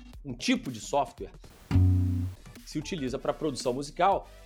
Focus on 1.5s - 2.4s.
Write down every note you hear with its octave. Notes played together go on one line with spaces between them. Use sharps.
F#2 B3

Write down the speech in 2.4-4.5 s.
que se utiliza para produção musical,